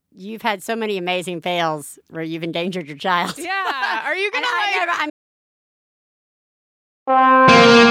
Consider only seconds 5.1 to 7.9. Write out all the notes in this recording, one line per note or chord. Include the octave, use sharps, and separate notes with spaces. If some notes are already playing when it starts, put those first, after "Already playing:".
C4
A#3